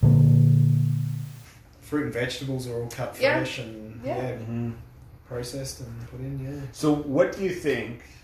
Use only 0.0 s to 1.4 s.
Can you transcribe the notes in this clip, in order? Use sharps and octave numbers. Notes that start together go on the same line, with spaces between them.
A#2 D3 A#3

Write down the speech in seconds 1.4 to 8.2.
fruit and vegetables are all cut Yeah. fresh and Yeah. yeah. Mhm. processed and put in. Yeah. So, what do you think,